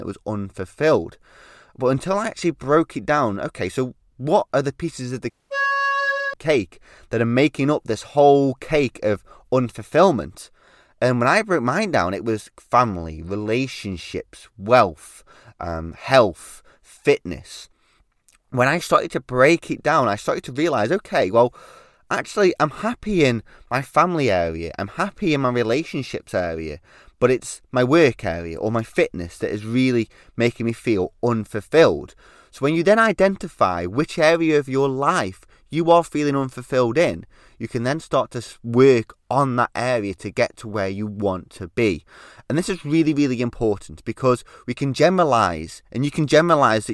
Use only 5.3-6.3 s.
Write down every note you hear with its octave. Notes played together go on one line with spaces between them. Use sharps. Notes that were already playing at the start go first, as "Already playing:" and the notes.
C#5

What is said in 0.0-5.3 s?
that was unfulfilled. But until I actually broke it down, okay, so what are the pieces of the